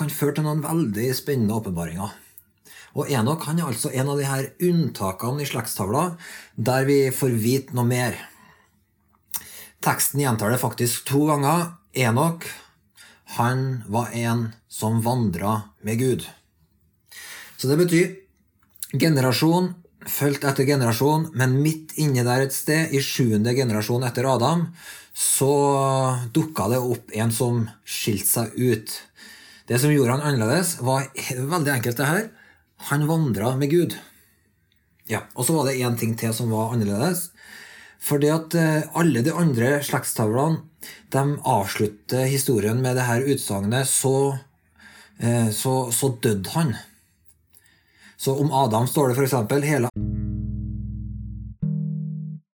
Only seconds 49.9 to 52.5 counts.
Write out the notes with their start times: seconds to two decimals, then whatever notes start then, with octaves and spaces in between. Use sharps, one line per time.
49.96 B1 G#2
51.62 D#3 G3